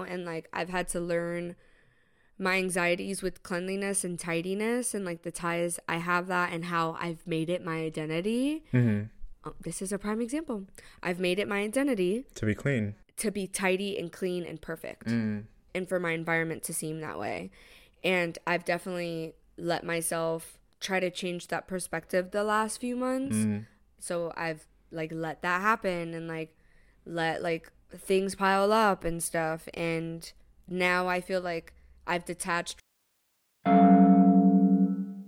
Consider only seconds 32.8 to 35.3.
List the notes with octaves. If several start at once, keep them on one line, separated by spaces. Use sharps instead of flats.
F#3 G3 C#4 A4 B4 F5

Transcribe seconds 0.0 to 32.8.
and like I've had to learn my anxieties with cleanliness and tidiness and like the ties I have that and how I've made it my identity. Mm-hmm. Oh, this is a prime example. I've made it my identity To be clean. to be tidy and clean and perfect and for my environment to seem that way. And I've definitely let myself try to change that perspective the last few months. So I've like let that happen and like let like things pile up and stuff. And now I feel like I've detached